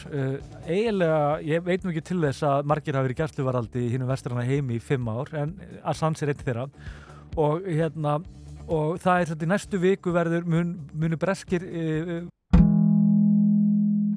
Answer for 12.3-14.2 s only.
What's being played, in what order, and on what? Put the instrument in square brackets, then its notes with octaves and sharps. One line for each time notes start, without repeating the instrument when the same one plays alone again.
[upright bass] E3 G#3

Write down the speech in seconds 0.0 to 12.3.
Eh, eiginlega, ég veit nú ekki til þess að margir hafa verið í gæsluvaraldi í hinnum vestrana heimi í 5 ár en Assange er einn þeirra. Og hérna og það er svolítið næstu viku verður mun, munu breskir uh,